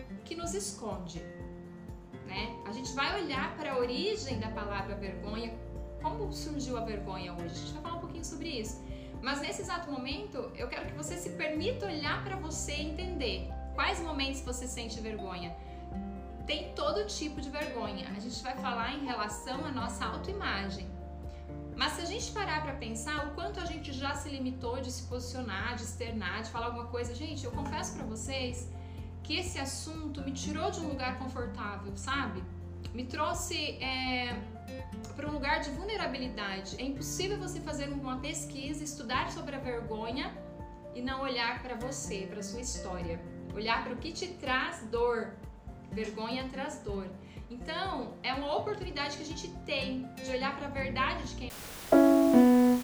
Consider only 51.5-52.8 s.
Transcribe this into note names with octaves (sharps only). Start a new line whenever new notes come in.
C#4 E4
B3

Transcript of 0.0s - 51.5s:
que nos esconde. Né? A gente vai olhar para a origem da palavra vergonha, como surgiu a vergonha hoje. A gente vai falar um pouquinho sobre isso. Mas nesse exato momento, eu quero que você se permita olhar para você e entender quais momentos você sente vergonha tem todo tipo de vergonha. A gente vai falar em relação à nossa autoimagem. Mas se a gente parar para pensar o quanto a gente já se limitou de se posicionar, de externar, de falar alguma coisa, gente, eu confesso para vocês que esse assunto me tirou de um lugar confortável, sabe? Me trouxe é, para um lugar de vulnerabilidade. É impossível você fazer uma pesquisa, estudar sobre a vergonha e não olhar para você, para sua história, olhar para o que te traz dor, Vergonha traz dor. Então, é uma oportunidade que a gente tem de olhar para a verdade de quem